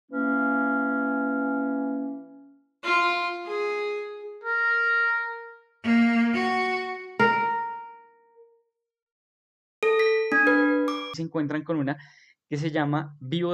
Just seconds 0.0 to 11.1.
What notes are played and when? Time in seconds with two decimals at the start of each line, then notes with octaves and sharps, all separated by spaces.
0.12 E3 A#3 C#4
2.83 F4
3.46 G#4
4.44 A#4
5.84 A#3
6.33 F#4
7.19 A#4
9.83 A4
9.99 B6
10.32 D4
10.47 B4
10.88 D6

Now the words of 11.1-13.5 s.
se encuentran con una que se llama Vivo